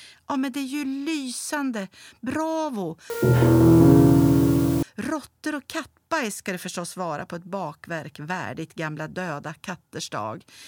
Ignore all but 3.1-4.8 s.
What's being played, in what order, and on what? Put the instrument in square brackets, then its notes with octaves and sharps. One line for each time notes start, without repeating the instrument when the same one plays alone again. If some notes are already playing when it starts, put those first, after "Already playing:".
Already playing: [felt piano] A#4
E1
E2
E3
C#3